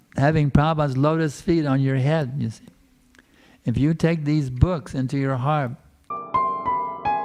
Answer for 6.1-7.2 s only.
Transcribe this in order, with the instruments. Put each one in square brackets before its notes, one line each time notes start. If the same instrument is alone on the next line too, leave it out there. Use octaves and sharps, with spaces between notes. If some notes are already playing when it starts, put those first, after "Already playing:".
Already playing: [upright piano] D6
C6
B5
G#5